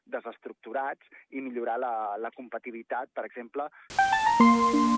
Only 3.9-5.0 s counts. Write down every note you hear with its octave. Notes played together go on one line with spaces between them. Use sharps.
G5
A5
A#5
A#3 C6
A#3
D4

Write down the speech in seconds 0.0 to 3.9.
desestructurats, i millorar la, la compatibilitat, per exemple,